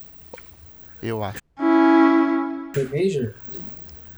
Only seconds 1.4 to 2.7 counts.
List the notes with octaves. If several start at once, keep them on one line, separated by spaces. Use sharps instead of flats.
C#4 E4